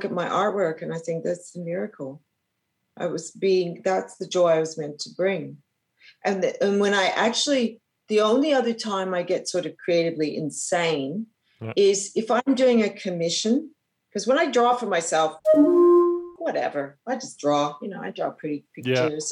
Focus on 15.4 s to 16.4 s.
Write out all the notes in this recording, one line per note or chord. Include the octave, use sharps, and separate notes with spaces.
D#5
D4
F4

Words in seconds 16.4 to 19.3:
whatever, I just draw, you know, I draw pretty Yeah. pictures